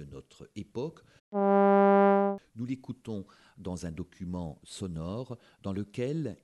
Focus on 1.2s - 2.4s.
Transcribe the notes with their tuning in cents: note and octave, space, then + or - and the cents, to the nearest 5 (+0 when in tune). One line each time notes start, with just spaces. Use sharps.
G3 +25